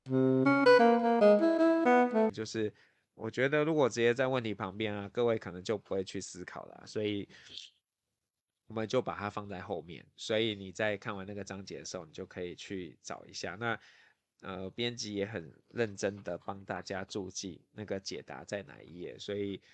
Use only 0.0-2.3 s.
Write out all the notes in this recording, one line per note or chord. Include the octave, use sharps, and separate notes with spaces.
C3
C#4
B4
A#3
A#3
G#3
E4
E4
B3
A3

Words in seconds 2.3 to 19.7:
就是我觉得如果直接在问题旁边啊，各位可能就不会去思考了。所以我们就把它放在后面。所以你在看完那个章节的时候，你就可以去找一下。那呃，编辑也很认真的帮大家注记那个解答在哪一页，所以